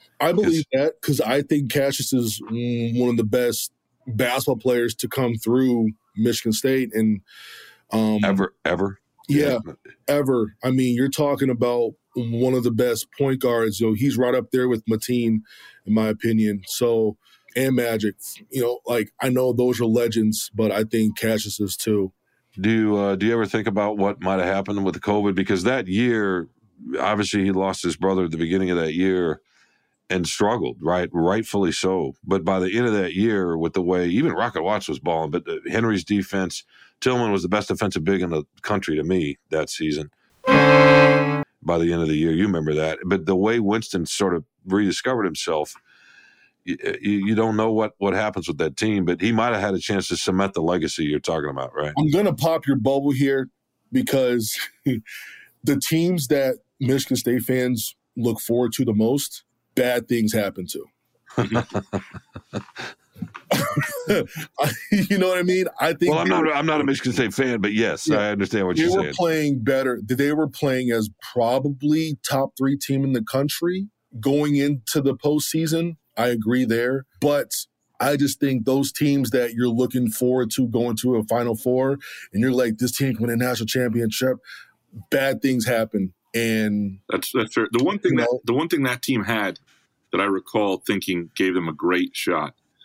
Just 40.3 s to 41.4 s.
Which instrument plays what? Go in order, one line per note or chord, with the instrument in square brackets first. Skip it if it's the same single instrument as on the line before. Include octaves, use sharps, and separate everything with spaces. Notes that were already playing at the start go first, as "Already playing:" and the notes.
[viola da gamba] D3 C#4 [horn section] C5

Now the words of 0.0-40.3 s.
I believe that because I think Cassius is one of the best basketball players to come through Michigan State and um, ever ever yeah, yeah, ever. I mean, you're talking about one of the best point guards. You know, he's right up there with Mateen, in my opinion. So and Magic. You know, like I know those are legends, but I think Cassius is too. Do you uh, do you ever think about what might have happened with the COVID? Because that year, obviously, he lost his brother at the beginning of that year and struggled, right? Rightfully so. But by the end of that year, with the way even Rocket Watts was balling, but uh, Henry's defense, Tillman was the best defensive big in the country to me that season.